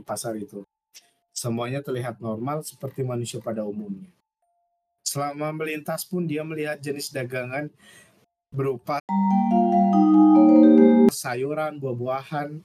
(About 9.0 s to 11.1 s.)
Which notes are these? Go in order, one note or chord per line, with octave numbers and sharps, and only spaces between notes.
G3 A#5
A#3 G5
F4 F5
G3 F5
D#4 G5
D#4 G#5
A#3 C#5
C5
A#3
G4
G#3 G4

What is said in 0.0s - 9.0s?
pasar itu. Semuanya terlihat normal seperti manusia pada umumnya. Selama melintas pun dia melihat jenis dagangan berupa